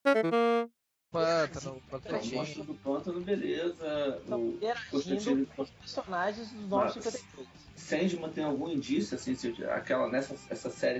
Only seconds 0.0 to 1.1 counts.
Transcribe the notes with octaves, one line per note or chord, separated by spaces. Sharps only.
C#4
A3
E3
A#3